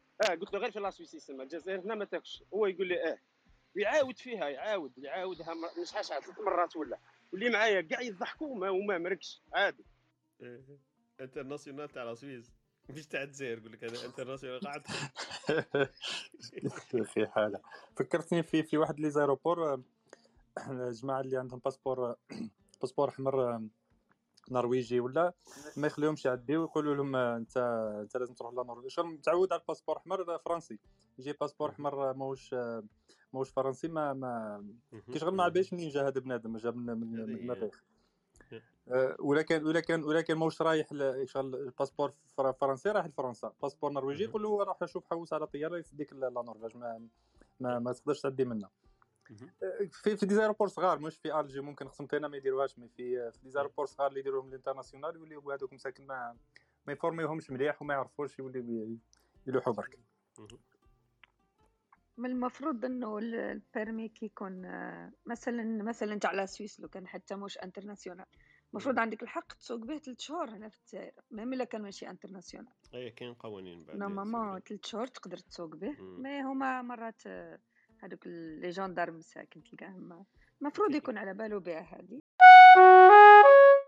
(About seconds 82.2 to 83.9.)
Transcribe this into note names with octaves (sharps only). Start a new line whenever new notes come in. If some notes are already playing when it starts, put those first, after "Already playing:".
F#5
F#4
G#4
C#5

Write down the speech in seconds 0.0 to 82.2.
آه قلت له غير في la Suisse يسمى الجزائر هنا ما تاكش. هو يقول لي آه ويعاود فيها يعاود يعاودها مش شحال ثلاث مرات ولا. واللي معايا كاع يضحكوا وما وما مركش عادي. international تاع la Suisse مش تاع الجزائر يقول لك هذا international قاعد في حالة. فكرتني في في واحد les aéroports الجماعه اللي عندهم passeport passeport أحمر نرويجي ولا ما يخليهمش يعديو ويقولوا لهم آه، انت انت لازم تروح لنرويج شغل متعود على ال passeport أحمر فرنسي. يجي passeport أحمر ماهوش آه، ماهوش فرنسي ما ما كي شغل ما عباش منين جا هذا بنادم جا من المريخ آه، ولكن ولكن ولكن ماهوش رايح شغل ال passeport فر- فرنسي رايح لفرنسا. passeport نرويجي يقول له راح شوف حوس على طيارة يسديك لنرويج. ما ما, ما تقدرش تعدي منها في في des aéroports صغار مش في ألجي ممكن قسمتنا ما يديروهاش mais في في des aéroports صغار اللي يديروهم ال international يوليو هذوك مساكن ما ما يفورميوهمش مليح وما يعرفوش يوليو يلوحوا برك. من المفروض إنه ال- ال permis كي يكون آه، مثلا مثلا تاع la Suisse لو كان حتى مش international. المفروض عندك الحق تسوق به ثلاث شهور هنا في الجزائر même إلا كان ماشي international. اي كاين قوانين بعد normalement ثلاث شهور تقدر تسوق به mais هما مرات آه، هذوك les gendarmes مساكن تلقاهم المفروض يكون على بالو بها هذه.